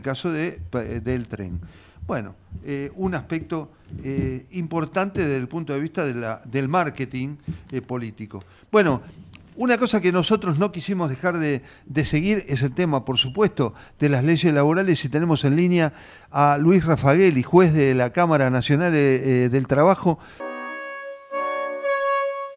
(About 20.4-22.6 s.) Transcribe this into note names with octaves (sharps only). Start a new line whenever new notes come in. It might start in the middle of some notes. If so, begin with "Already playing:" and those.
Already playing: B3 D#4 G4 C#5
A#3 D4 F#4 C#5
C#5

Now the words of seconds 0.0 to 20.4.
caso de, pa- del tren. Bueno, eh, un aspecto eh, importante desde el punto de vista del marketing eh, político. Bueno, una cosa que nosotros no quisimos dejar de, de, seguir es el tema, por supuesto, de las leyes laborales y tenemos en línea a Luis Rafagueli, juez de la Cámara Nacional del Trabajo,